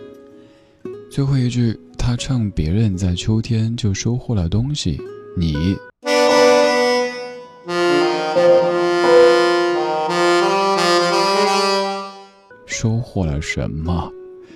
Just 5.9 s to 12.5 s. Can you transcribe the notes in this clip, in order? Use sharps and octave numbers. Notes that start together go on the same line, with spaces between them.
B3 D4
B3 D4 B4
B3
F3
D3
D#3
F3 C5
D#3
F3
B4
D#3
F3
G3
F3
F3
G3
G#3
G3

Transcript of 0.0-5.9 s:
最后一句，他唱别人在秋天就收获了东西，你